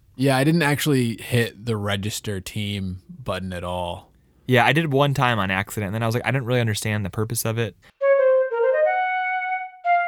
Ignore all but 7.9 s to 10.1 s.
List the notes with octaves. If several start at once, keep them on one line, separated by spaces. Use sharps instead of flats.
C#5
C5
A#4
C5
D#5
F#5
F5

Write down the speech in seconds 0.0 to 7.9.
Yeah, I didn't actually hit the register team button at all. Yeah, I did one time on accident, and then I was like, I didn't really understand the purpose of it.